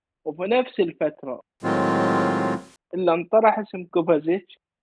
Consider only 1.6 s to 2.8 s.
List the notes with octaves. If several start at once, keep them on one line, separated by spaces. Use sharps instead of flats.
A2 D#3 F#3 G#3 C4 F4